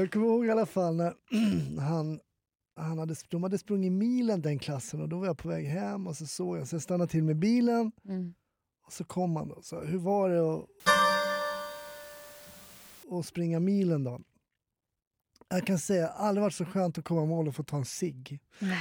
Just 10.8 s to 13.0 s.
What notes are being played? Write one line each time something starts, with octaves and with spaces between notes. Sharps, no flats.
D4 C5 D5 A#5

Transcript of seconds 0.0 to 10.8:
Jag kommer ihåg i alla fall när han han hade, de hade sprungit milen den klassen och då var jag på väg hem och så såg jag, så jag stannade till med bilen Mm. och så kom han och sa, hur var det att,